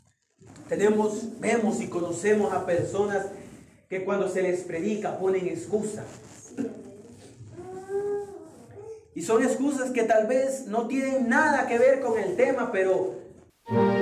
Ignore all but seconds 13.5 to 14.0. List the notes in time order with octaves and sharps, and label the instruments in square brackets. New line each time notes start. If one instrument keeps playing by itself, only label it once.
[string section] A#2 G3 A#4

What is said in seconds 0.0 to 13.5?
Tenemos, vemos y conocemos a personas que cuando se les predica ponen excusas. Y son excusas que tal vez no tienen nada que ver con el tema, pero